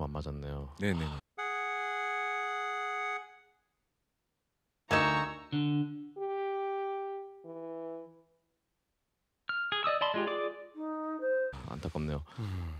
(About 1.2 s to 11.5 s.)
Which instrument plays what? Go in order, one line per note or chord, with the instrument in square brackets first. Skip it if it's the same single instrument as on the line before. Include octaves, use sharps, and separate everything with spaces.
[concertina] G#4 F#5
[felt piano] D2 G#6 E7 [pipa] A#3 D#4 [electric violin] A#5 [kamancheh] C#6 E6
[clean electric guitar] D3
[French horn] G4
E3
[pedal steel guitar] F6
G#4
D5 D#5 D#6 E6
D5 D#5 A5 B5 C6
G#3 F4 G4
F4 G#4 D5 D6
[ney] D#4
C5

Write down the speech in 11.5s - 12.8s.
안타깝네요. 음.